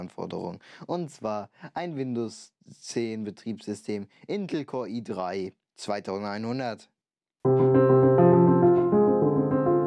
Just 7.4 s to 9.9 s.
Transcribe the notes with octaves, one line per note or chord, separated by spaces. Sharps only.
C3
C3
C4
C3
C4
F3
F3
C4
F4
F4
G#3
C4
D3
C4
C4
F4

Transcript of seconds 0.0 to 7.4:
Anforderungen. Und zwar ein Windows 10 Betriebssystem, Intel Core i3 2100,